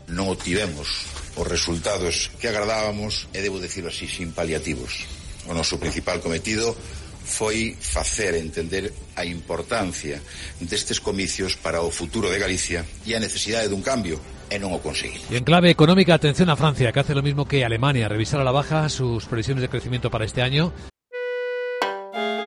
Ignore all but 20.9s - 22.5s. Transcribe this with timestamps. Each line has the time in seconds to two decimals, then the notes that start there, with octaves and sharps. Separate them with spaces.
21.13 B4
21.82 G3
22.14 A3 G#4 F5